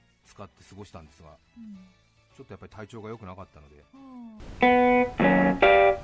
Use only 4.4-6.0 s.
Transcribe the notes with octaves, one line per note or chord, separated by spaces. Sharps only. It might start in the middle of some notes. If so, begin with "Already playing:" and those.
B3
D#2 F#3 C#4
G4 D5 F5